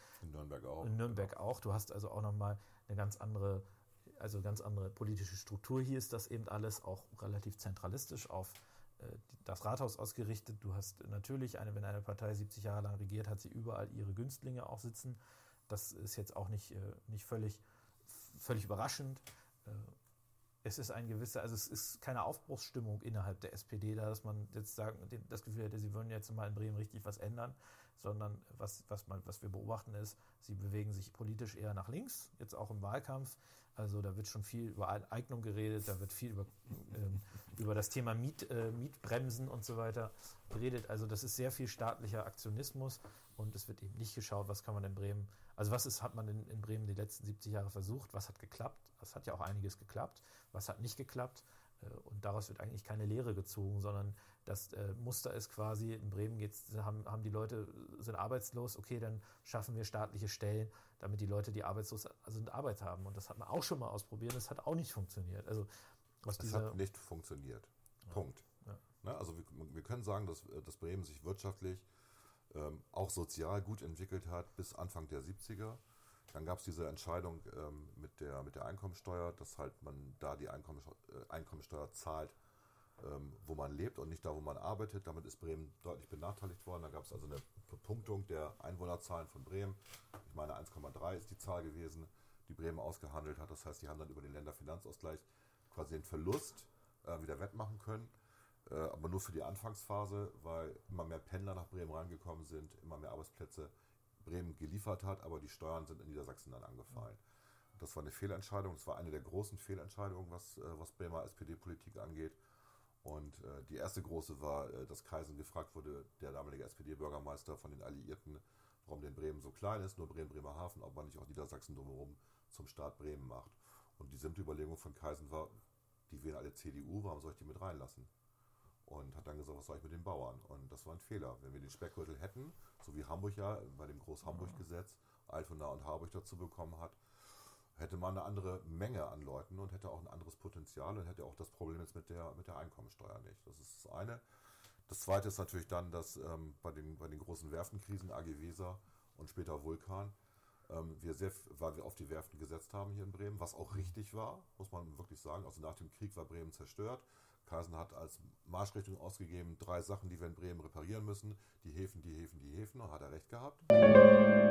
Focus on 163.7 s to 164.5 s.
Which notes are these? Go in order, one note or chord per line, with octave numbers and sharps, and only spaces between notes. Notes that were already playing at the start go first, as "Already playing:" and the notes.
Already playing: A2 F#3 D5
G#3 C#5
C5